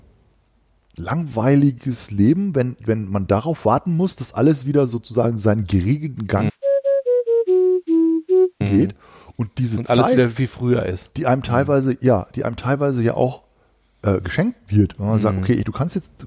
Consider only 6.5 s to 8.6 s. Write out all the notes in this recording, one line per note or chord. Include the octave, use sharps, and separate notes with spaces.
C#5
C#5
B4
A#4
F#4
E4
F#4